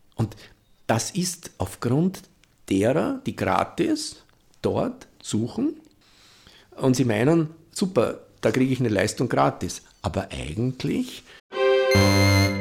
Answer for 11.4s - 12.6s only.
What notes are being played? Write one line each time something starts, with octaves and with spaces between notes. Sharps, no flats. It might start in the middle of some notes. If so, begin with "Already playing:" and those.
G4 C5
G2 C7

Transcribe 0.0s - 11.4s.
Und das ist aufgrund derer, die gratis dort suchen und sie meinen, super, da kriege ich eine Leistung gratis. Aber eigentlich